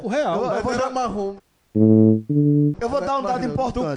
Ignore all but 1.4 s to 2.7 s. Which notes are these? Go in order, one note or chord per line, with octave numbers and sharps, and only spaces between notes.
A2
D3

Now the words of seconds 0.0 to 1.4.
Banco Real. Eu, eu vou dar, marrom.